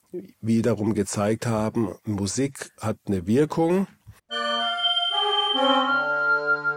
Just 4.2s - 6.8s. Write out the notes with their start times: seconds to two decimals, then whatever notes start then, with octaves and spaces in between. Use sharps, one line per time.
4.31 A#3 D5 F#6 G7
4.59 F5
5.12 G4 G#4
5.54 C4 C#4
5.85 D3 F6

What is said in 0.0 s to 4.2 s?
wiederum gezeigt haben, Musik hat eine Wirkung,